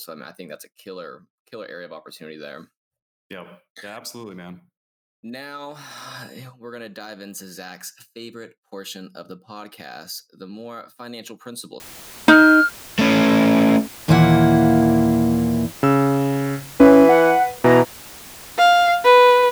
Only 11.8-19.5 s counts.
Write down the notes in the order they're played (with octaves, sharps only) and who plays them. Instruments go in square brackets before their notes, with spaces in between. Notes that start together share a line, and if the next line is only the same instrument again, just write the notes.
[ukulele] D#4 [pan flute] F6
[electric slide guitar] A3 C#4
[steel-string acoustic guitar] D#2 A#2 E3 A#3 E4 F#5
[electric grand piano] C#3 E6
[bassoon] E3 [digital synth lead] C#4 [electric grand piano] B4
[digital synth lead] F#5
[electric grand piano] B2 [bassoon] E3 [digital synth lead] A#5
[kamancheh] F5
B4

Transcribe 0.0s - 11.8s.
So I mean, I think that's a killer, killer area of opportunity there. Yeah. Yeah, absolutely, man. Now we're going to dive into Zach's favorite portion of the podcast, the more financial principle